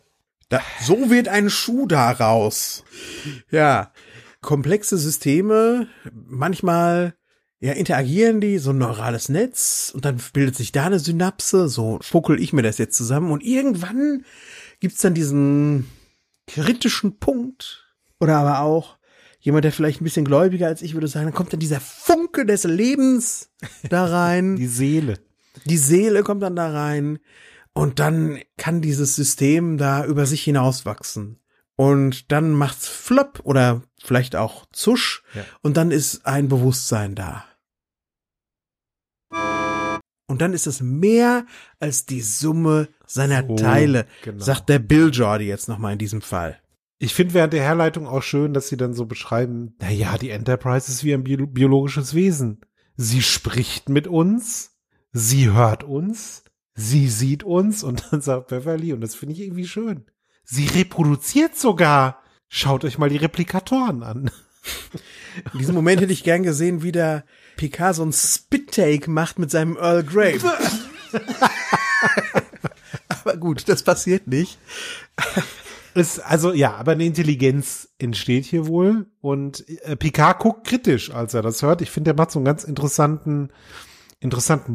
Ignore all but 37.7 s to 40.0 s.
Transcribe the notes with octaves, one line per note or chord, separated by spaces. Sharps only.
D2 G#2 E4 D6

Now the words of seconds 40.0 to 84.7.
Und dann ist es mehr als die Summe seiner So, Teile, genau. sagt der Bill Jordi jetzt nochmal in diesem Fall. Ich finde während der Herleitung auch schön, dass sie dann so beschreiben, na ja, die Enterprise ist wie ein bio biologisches Wesen. Sie spricht mit uns, sie hört uns, sie sieht uns und dann sagt Beverly, und das finde ich irgendwie schön. Sie reproduziert sogar. Schaut euch mal die Replikatoren an. In diesem Moment hätte ich gern gesehen, wie der Picard so ein Spit-Take macht mit seinem Earl Grey. Aber gut, das passiert nicht. Es, also ja, aber eine Intelligenz entsteht hier wohl und äh, Picard guckt kritisch, als er das hört. Ich finde, der macht so einen ganz interessanten, interessanten